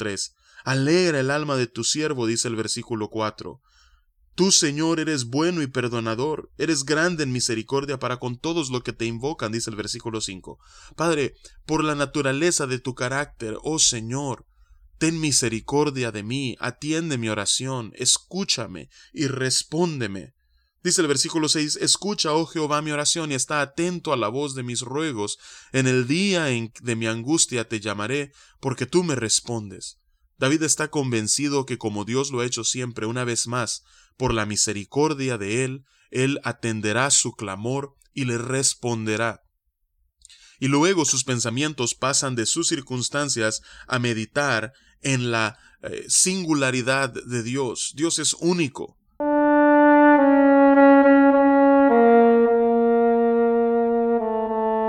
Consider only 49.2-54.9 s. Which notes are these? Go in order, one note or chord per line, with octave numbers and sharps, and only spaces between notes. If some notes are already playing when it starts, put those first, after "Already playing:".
Already playing: D4
C#4
C#4
C#4
C#4
A#3
A#3
A3
A3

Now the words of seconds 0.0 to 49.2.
3. Alegra el alma de tu siervo, dice el versículo 4. Tú, Señor, eres bueno y perdonador, eres grande en misericordia para con todos los que te invocan, dice el versículo 5. Padre, por la naturaleza de tu carácter, oh Señor, Ten misericordia de mí, atiende mi oración, escúchame y respóndeme. Dice el versículo 6, Escucha, oh Jehová, mi oración y está atento a la voz de mis ruegos. En el día en de mi angustia te llamaré, porque tú me respondes. David está convencido que como Dios lo ha hecho siempre una vez más, por la misericordia de Él, Él atenderá su clamor y le responderá y luego sus pensamientos pasan de sus circunstancias a meditar en la eh, singularidad de Dios. Dios es único.